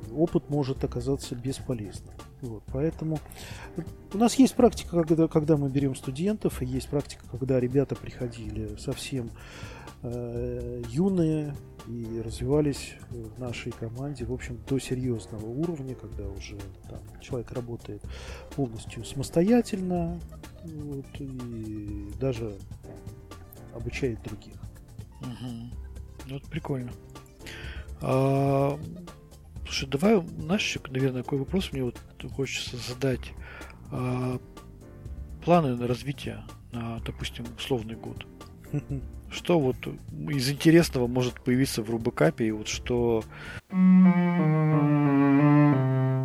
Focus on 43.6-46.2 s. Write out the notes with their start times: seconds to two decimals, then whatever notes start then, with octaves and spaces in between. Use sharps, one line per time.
43.72 F#3
44.05 F3
44.39 D#3
44.73 D3
45.06 C#3
45.39 D3
45.73 C3